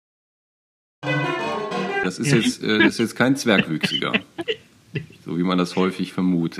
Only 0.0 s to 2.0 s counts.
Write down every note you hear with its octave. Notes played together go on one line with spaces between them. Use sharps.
C#3 B4
E4 F4
G2 A3
G#3
F#3 A#3 F4
G4